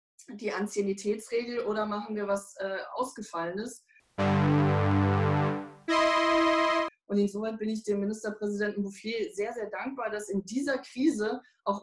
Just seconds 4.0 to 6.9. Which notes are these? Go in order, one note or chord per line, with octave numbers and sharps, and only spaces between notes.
G2 D3
E4 D#5 C6